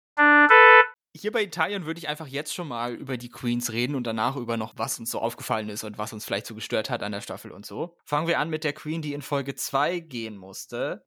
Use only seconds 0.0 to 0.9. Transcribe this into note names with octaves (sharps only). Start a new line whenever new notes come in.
D4
A4 B4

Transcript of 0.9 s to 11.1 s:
Hier bei Italien würde ich einfach jetzt schon mal über die Queens reden und danach über noch, was uns so aufgefallen ist und was uns vielleicht so gestört hat an der Staffel und so. Fangen wir an mit der Queen, die in Folge 2 gehen musste.